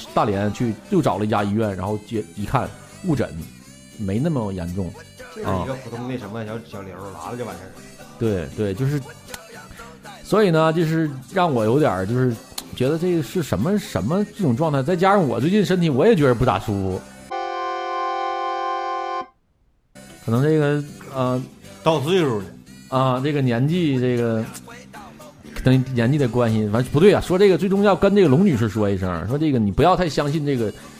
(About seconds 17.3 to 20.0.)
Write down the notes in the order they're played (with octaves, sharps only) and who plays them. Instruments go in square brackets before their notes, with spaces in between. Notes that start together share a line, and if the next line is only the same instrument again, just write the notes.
[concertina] F4 G4 C5 F#5 G5 C6